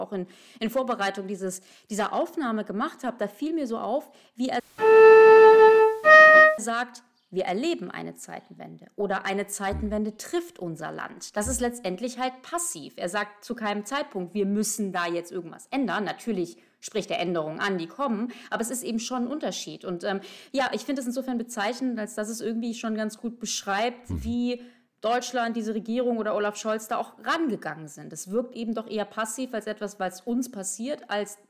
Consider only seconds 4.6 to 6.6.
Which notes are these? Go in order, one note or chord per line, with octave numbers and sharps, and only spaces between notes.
A4
D#5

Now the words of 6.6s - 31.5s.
sagt, wir erleben eine Zeitenwende oder eine Zeitenwende trifft unser Land. Das ist letztendlich halt passiv. Er sagt zu keinem Zeitpunkt, wir müssen da jetzt irgendwas ändern. Natürlich sprich der Änderungen an, die kommen. Aber es ist eben schon ein Unterschied. Und ähm, ja, ich finde es insofern bezeichnend, als dass es irgendwie schon ganz gut beschreibt, mhm. wie Deutschland, diese Regierung oder Olaf Scholz da auch rangegangen sind. Es wirkt eben doch eher passiv als etwas, was uns passiert, als